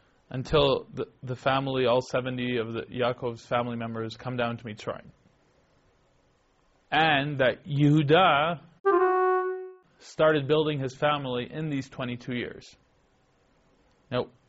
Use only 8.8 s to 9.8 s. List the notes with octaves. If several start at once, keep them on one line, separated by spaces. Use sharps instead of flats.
G4
F4
F#4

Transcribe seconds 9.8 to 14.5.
started building his family in these 22 years. Now,